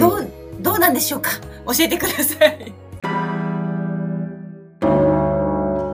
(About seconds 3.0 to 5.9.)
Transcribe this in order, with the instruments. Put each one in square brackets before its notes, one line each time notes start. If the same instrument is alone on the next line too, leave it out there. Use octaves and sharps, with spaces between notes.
[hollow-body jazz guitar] E2 G3 B5
[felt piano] D2 D#4 C#5 [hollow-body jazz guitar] G2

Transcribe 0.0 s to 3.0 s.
どう、どうなんでしょうか。教えてください。